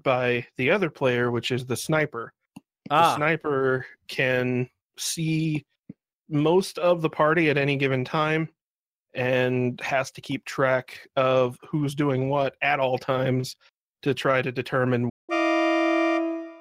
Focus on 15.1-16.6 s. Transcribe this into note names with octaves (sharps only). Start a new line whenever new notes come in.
E4 D#5 F5 D6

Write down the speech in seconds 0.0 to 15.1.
by the other player which is the sniper the Ah, sniper can see most of the party at any given time and has to keep track of who's doing what at all times to try to determine